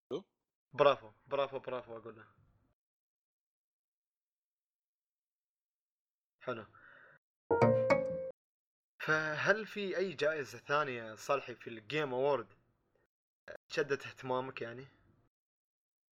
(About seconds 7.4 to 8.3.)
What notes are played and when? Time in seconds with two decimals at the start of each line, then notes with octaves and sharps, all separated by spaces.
7.51 A#4
7.62 A#2 C5
7.90 C#4